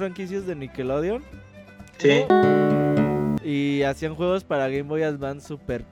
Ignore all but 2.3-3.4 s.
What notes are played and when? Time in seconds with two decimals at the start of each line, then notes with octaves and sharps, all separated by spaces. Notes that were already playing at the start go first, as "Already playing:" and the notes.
Already playing: G#3 F#4
2.43 D3
2.70 D2
2.97 D2